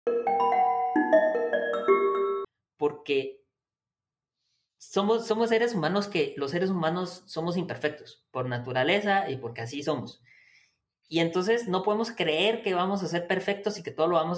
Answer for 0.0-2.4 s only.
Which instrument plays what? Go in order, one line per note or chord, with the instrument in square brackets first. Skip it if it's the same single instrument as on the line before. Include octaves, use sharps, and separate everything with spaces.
[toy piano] A#4
G5
B5
F#5
D#4
D#5
A#4
D5
E6
G4
E6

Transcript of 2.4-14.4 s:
porque somos, somos seres humanos que los seres humanos somos imperfectos por naturaleza y porque así somos. Y entonces no podemos creer que vamos a ser perfectos y que todo lo vamos